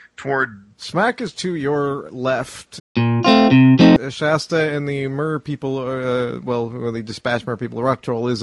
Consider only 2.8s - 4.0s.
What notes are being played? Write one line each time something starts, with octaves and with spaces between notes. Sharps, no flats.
A#2
A3 C4 F4
C3
F3 A3 C4 D#4